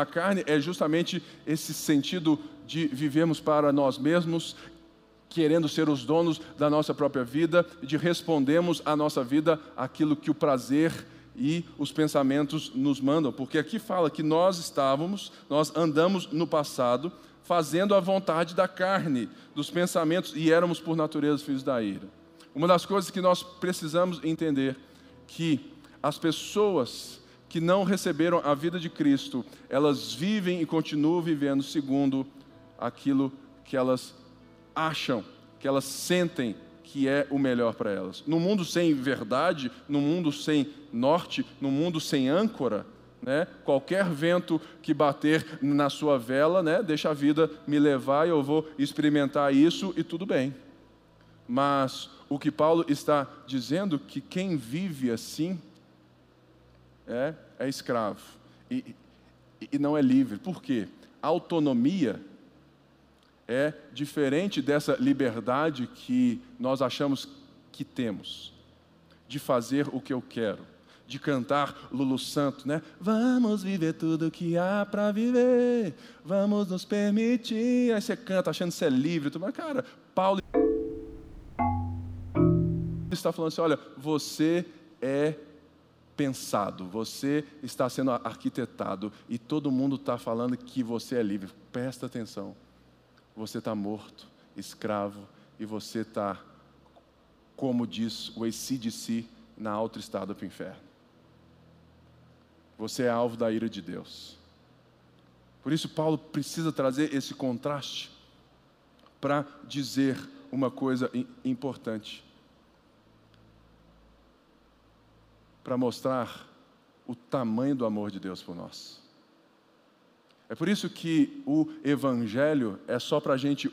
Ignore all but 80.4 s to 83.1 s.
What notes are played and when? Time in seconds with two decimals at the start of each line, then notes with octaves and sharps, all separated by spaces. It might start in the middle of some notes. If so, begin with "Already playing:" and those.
80.54 C#4 D#4 E4 A4 B4 F5
81.59 F#2 B3 F5 G5 G#5 C#6
82.35 D2 A#2 E3 C#4 D#4 F4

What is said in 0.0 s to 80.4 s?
a carne é justamente esse sentido de vivemos para nós mesmos querendo ser os donos da nossa própria vida de respondermos à nossa vida aquilo que o prazer e os pensamentos nos mandam, porque aqui fala que nós estávamos, nós andamos no passado fazendo a vontade da carne, dos pensamentos e éramos por natureza filhos da ira. Uma das coisas que nós precisamos entender que as pessoas que não receberam a vida de Cristo, elas vivem e continuam vivendo segundo aquilo que elas acham, que elas sentem que é o melhor para elas. No mundo sem verdade, no mundo sem norte, no mundo sem âncora, né? qualquer vento que bater na sua vela, né? deixa a vida me levar e eu vou experimentar isso e tudo bem. Mas o que Paulo está dizendo que quem vive assim é, é escravo e, e não é livre. Por quê? autonomia é diferente dessa liberdade que nós achamos que temos, de fazer o que eu quero, de cantar Lulu Santo, né? Vamos viver tudo que há para viver, vamos nos permitir. Aí você canta achando que você é livre, mas cara, Paulo